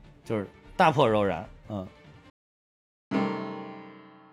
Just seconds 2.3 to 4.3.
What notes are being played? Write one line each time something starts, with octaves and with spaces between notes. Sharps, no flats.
F#2 C3 D#3 G3 A3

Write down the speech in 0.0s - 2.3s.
就是大破柔然，嗯，